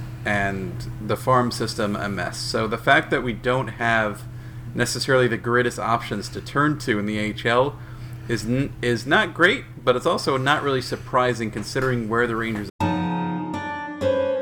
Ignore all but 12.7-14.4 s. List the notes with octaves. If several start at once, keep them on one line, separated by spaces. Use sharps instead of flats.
C#3 F3 B3 D#4 A5
D4
C#4 B4 C5